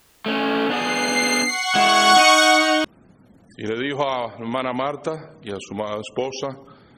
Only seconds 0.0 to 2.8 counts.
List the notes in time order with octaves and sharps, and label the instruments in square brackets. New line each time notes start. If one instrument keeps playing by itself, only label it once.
[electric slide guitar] A3 C#4
[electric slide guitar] B3 D4 G#4 [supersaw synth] C7
[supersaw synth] F#5 C#6
[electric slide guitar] G#3 E4
D#4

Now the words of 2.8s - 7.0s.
Y le dijo a hermana Marta y a su esposa,